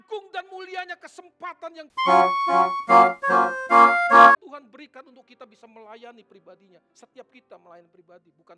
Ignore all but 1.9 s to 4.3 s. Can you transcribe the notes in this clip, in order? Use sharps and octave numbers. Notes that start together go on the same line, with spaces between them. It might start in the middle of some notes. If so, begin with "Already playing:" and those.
C6
F#3 C#4 F4 C#6
F#3 C#4 F4
F#3 A#3 C#4 F4 F5
C#5
F#3 A#3 C#4 F4 C5
A#3 C#4 F4 F5
A#3 C#4 F4 C#5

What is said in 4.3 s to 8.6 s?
Tuhan berikan untuk kita bisa melayani pribadinya. Setiap kita melayani pribadi, bukan